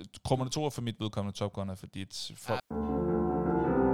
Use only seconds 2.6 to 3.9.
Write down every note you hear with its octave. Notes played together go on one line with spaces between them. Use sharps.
D2
D3 F3
D2
D3 F3
C2
C3 G3 B3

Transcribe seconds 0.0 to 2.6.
Krummerne 2 er for mit vedkommende Top Gun, er fordi et folk...